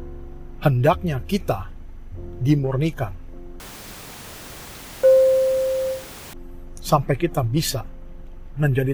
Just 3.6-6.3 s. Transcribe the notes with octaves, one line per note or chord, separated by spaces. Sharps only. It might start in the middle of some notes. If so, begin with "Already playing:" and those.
C5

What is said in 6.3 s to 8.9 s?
sampai kita bisa menjadi